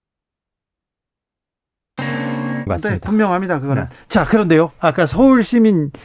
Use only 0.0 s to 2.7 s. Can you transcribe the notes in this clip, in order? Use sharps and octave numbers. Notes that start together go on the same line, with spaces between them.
C#3 A#3 C4 D4 C#5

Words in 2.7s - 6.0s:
것 네, 같습니다. 분명합니다. 그거는. 네. 자, 그런데요. 아까 서울 시민